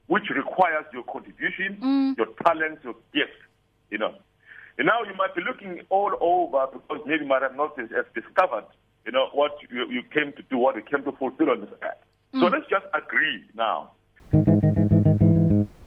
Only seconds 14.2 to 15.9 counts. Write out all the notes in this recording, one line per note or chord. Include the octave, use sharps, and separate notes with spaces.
G#2 D#3
G#2 E3
G#2 D#3
G#2 E3
G#2 E3
G#2 D#3
G#2 E3
G#2
G#2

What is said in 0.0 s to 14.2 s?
which requires your contribution, mm. your talent, your gift. You know. And now you might be looking all over because maybe you might have not discovered, you know, what you, you came to do, what you came to fulfill on this earth. So Mm. let's just agree now